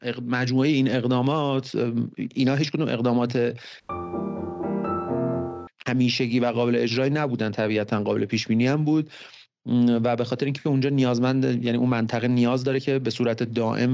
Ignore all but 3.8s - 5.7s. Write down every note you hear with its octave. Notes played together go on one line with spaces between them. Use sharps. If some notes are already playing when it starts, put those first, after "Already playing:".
F2 D6
E3 G3 A#3
F2
E3 G3 A#3
F2 E6
C3 F3 A#3
F2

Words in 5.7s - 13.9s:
همیشگی و قابل اجرایی نبودن. طبیعتا قابل پیش بینی هم بود. و به خاطر اینکه اونجا نیازمند یعنی اون منطقه نیاز داره که به صورت دائم